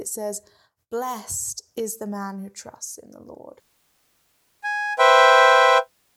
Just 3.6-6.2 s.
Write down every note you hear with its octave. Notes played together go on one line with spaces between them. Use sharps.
G#5
B4 C5 E5 G5